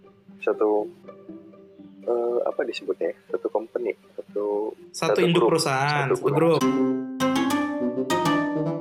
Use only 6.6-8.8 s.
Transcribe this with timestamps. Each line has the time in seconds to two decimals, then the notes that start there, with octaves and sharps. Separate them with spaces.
6.61 C3 C4 C5
6.69 C#3
6.77 C3
7.20 C4 C5
7.35 A2 C#4 C#5
7.50 D4 D5
7.81 B2
7.96 C3
8.10 F3 D#4 D#5
8.25 E3 D4 D5
8.56 D#3
8.65 E3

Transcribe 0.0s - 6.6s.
satu apa disebutnya? ya? Satu company, satu Satu, Satu induk grup. perusahaan, Satu satu grup grup.